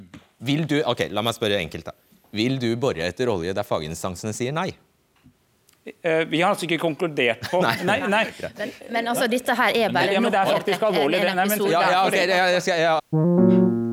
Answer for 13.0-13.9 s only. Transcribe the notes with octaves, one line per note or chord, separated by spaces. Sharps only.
D#3
F3
A#2 F#3